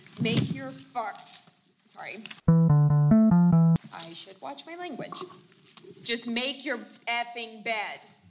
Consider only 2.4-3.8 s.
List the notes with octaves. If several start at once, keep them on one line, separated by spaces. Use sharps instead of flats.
E3
D3
D3
A3
F3
E3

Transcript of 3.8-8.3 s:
I should watch my language. Just make your effing bed.